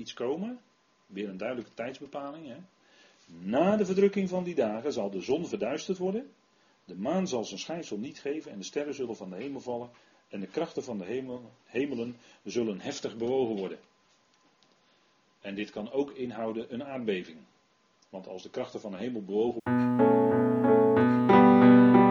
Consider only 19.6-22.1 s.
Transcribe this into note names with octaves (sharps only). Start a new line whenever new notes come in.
B2
A3 C#4
B2
A3 C#4
B2
G3 B3
B2
G3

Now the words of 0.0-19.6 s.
iets komen. Weer een duidelijke tijdsbepaling. Hè? Na de verdrukking van die dagen zal de zon verduisterd worden. De maan zal zijn schijnsel niet geven en de sterren zullen van de hemel vallen. En de krachten van de hemel, hemelen zullen heftig bewogen worden. En dit kan ook inhouden een aardbeving. Want als de krachten van de hemel bewogen